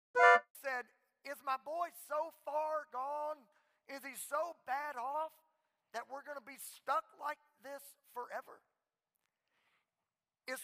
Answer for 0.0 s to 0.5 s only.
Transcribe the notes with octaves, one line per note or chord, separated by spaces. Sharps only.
B4 D5 F5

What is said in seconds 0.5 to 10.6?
said, Is my boy so far gone? Is he so bad off that we're going to be stuck like this forever? Is